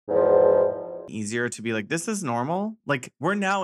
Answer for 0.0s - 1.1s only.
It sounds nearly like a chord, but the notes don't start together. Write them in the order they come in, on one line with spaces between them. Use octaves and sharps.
G#2 E2 F3 B2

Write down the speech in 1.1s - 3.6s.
easier to be like, this is normal. Like we're now